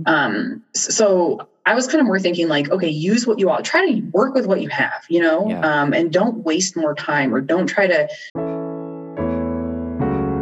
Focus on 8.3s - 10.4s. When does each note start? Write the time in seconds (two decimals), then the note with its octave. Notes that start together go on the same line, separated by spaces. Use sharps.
8.35 E3 C#4 A4 E5
9.17 E2 E3 A3 E4 C#5
9.99 C#2 C#3 F#3 A3 F#4